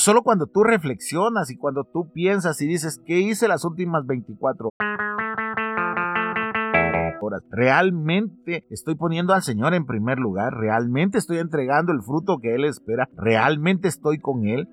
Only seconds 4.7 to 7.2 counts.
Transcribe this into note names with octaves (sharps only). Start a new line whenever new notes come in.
G#3
G#3
A3
A3
A3
F3
F3
A3
A3
A3
E2 E4
E2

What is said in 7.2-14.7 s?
horas? ¿Realmente estoy poniendo al Señor en primer lugar? ¿Realmente estoy entregando el fruto que Él espera? ¿Realmente estoy con Él?